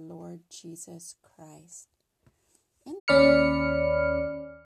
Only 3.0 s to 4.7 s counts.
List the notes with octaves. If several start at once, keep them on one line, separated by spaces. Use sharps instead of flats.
D#2 C#4 D5 B5 F6 C#7